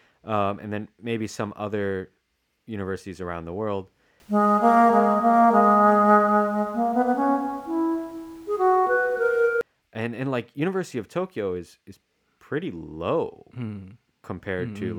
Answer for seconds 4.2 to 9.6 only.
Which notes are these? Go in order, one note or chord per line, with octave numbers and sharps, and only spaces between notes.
G#3
A#3
G#3
A#3
G#3
A#3
B3
B3
C#4
E4
G#4
F#4
B4
A#4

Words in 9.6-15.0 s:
and and like University of Tokyo is is pretty low hmm. compared to hmm.